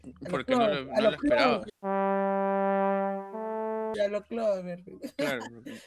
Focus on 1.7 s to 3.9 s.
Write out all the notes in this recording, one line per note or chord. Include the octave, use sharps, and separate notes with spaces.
G3
A3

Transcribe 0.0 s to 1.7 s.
Porque no, lo, no esperaba.